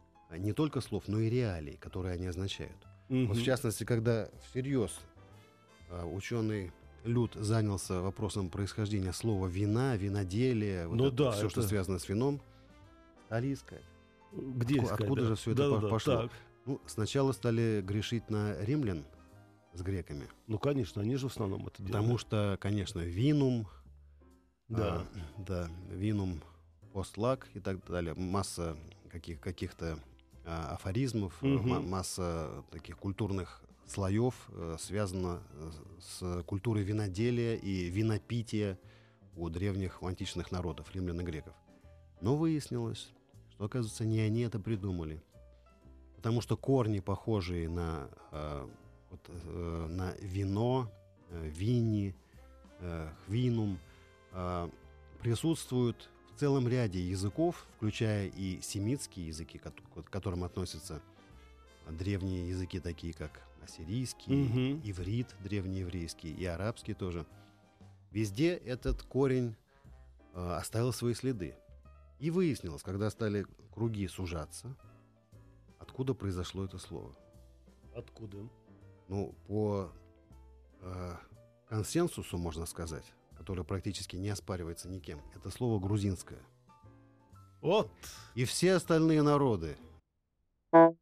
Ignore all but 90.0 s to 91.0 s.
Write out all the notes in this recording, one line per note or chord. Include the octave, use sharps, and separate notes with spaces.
E3